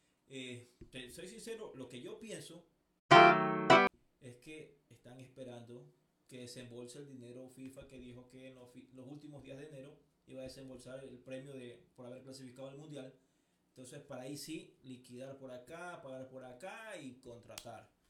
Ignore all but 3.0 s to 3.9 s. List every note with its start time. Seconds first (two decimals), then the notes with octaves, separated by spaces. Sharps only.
3.11 D#3 F#3 A3 F4 G4
3.70 G3 B3 E4 F#4